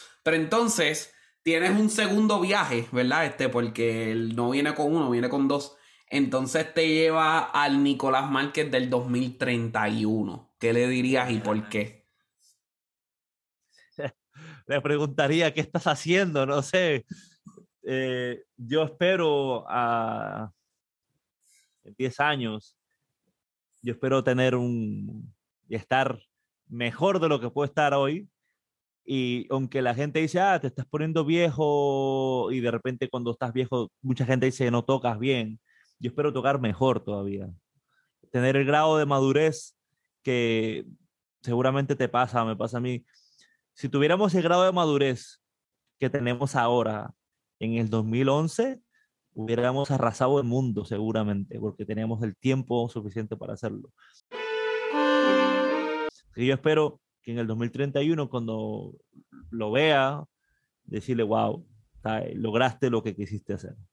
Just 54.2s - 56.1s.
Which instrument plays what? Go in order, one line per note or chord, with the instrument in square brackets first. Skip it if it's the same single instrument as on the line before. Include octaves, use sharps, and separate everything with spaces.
[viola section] A4 B4
[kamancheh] D4 C5
[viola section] G3 C4
D#4 A#4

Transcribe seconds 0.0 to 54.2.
Pero entonces, tienes un segundo viaje, ¿verdad? Este, porque él no viene con uno, viene con dos. Entonces te lleva al Nicolás Márquez del 2031. ¿Qué le dirías y por qué? Le preguntaría, ¿qué estás haciendo? No sé. Eh, yo espero a 10 años, yo espero tener un y estar mejor de lo que puedo estar hoy. Y aunque la gente dice, ah, te estás poniendo viejo y de repente cuando estás viejo, mucha gente dice, no tocas bien. Yo espero tocar mejor todavía. Tener el grado de madurez que seguramente te pasa, me pasa a mí. Si tuviéramos el grado de madurez que tenemos ahora en el 2011, hubiéramos arrasado el mundo seguramente, porque teníamos el tiempo suficiente para hacerlo.